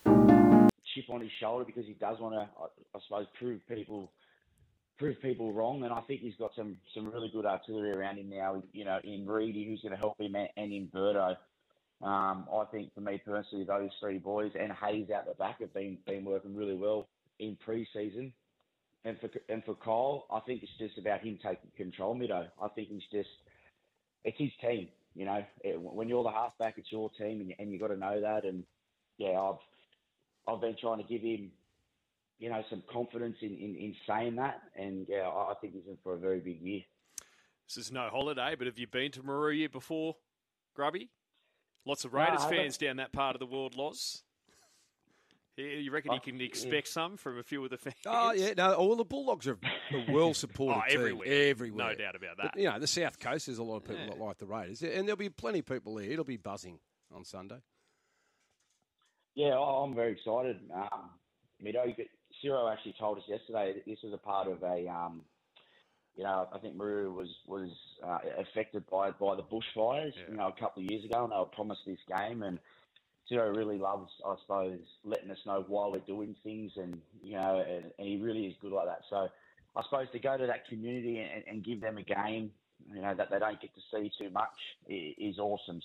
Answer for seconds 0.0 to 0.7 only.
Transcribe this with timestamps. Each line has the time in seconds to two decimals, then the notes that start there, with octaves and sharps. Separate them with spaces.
0.06 C2 A#2 G#3 D#4 G4
0.28 D4 F4
0.52 A#2 G#3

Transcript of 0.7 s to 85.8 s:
chip on his shoulder because he does want to I, I suppose prove people prove people wrong, and I think he's got some some really good artillery around him now. You know, in Reedy, who's going to help him, and in Burdo. Um, I think for me personally, those three boys and Hayes out the back have been been working really well in pre-season. And for and for Kyle, I think it's just about him taking control, Mido. I think he's just it's his team. You know, it, when you're the halfback, it's your team, and, and you've got to know that. And yeah, I've I've been trying to give him you know, some confidence in, in, in saying that. And yeah, I think he's in for a very big year. This is no holiday, but have you been to Moruya before, Grubby? Lots of Raiders no, fans down that part of the world, Loz. You reckon you can expect yeah. some from a few of the fans? Oh yeah, no. Well, the Bulldogs are a well supported oh, everywhere, team. everywhere, no doubt about that. But, you know, the South Coast, there's a lot of people yeah. that like the Raiders, and there'll be plenty of people there. It'll be buzzing on Sunday. Yeah, I'm very excited. Um, Mido, Ciro actually told us yesterday that this was a part of a, um, you know, I think Maru was was uh, affected by by the bushfires, yeah. you know, a couple of years ago, and they were promised this game. And Ciro really loves, I suppose, letting us know why we're doing things, and you know, and, and he really is good like that. So I suppose to go to that community and, and give them a game, you know, that they don't get to see too much is awesome.